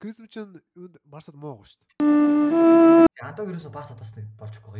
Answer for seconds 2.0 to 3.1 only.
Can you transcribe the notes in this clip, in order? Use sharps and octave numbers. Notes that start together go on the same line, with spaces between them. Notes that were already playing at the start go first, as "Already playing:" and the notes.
Already playing: D4
E4